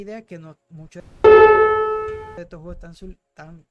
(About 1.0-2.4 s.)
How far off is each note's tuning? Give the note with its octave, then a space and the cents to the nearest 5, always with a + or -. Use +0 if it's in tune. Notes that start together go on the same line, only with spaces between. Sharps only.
A4 -30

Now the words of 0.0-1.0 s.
ideas que no, muchos